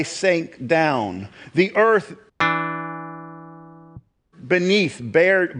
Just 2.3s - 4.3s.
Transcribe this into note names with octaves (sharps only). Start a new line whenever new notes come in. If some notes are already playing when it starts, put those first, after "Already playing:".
E3 D4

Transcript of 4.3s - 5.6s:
beneath bared,